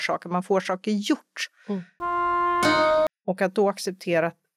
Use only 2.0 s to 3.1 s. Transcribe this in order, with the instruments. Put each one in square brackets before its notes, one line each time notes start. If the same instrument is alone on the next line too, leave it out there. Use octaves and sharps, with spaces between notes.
[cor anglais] F4
[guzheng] D#4 F#5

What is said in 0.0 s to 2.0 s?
saker, man får saker gjort. Mm.